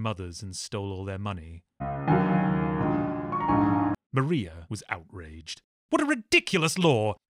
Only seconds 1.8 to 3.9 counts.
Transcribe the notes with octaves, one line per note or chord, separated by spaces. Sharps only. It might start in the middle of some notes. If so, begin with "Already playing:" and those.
Already playing: C#2 C#3 G#3
D#2 D#3 F#3 A#3 G#5
A#1 A#2 G#3
C#6
A#5
A#1 G#2 G#3 G#5